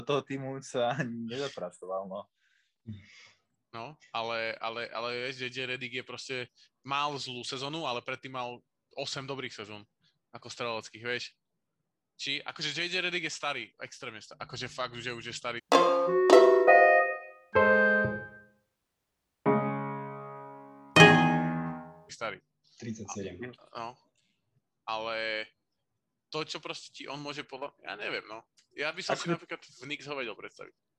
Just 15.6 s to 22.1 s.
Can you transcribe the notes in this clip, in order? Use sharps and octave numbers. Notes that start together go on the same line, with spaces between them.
F3 C#4 F4 C5
F#4
D#4 F4 G4 B4 E5
C5 D#5 F5 F#5
G#3 A4 C5 G6
C#3 G#3
E2 D#3 G#4 D#5